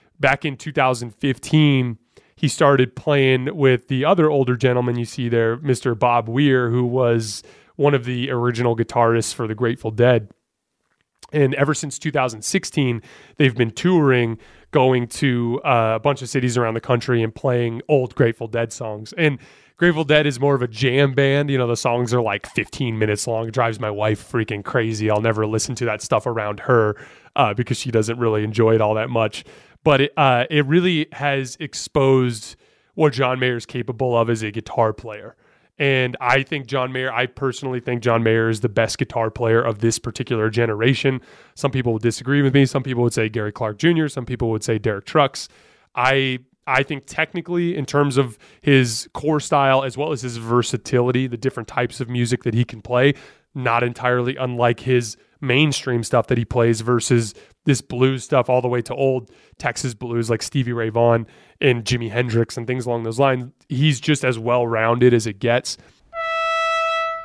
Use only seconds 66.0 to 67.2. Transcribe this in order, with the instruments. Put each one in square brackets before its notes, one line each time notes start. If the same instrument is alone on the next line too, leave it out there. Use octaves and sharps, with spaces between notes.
[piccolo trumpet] E5